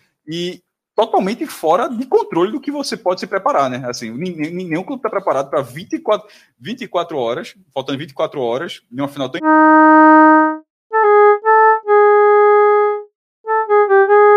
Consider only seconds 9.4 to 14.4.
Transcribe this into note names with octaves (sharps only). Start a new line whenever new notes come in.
D#4
A4
G#4
A4
G#4
A4
G#4
G4
G#4